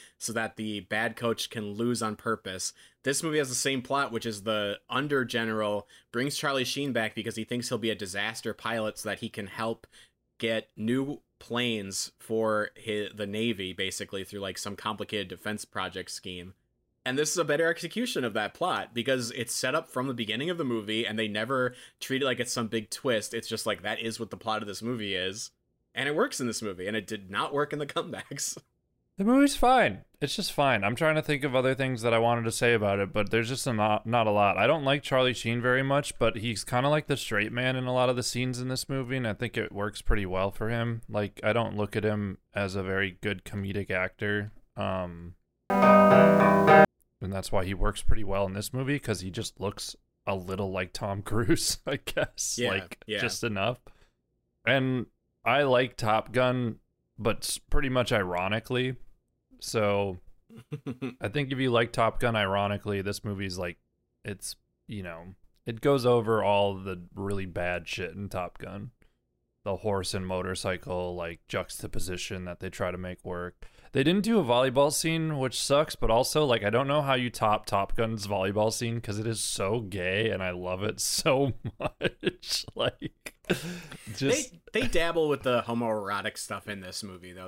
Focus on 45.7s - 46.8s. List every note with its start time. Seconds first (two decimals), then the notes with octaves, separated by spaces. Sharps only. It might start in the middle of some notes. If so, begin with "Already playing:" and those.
Already playing: G3 B3
45.82 G2 D#4
46.10 E3 G3
46.40 G2
46.67 D#3 G3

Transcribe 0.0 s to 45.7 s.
so that the bad coach can lose on purpose. This movie has the same plot, which is the under general brings Charlie Sheen back because he thinks he'll be a disaster pilot so that he can help get new planes for his, the Navy, basically through like some complicated defense project scheme. And this is a better execution of that plot because it's set up from the beginning of the movie and they never treat it like it's some big twist. It's just like that is what the plot of this movie is. And it works in this movie, and it did not work in the comebacks. The movie's fine. It's just fine. I'm trying to think of other things that I wanted to say about it, but there's just a not not a lot. I don't like Charlie Sheen very much, but he's kind of like the straight man in a lot of the scenes in this movie, and I think it works pretty well for him. Like I don't look at him as a very good comedic actor, um,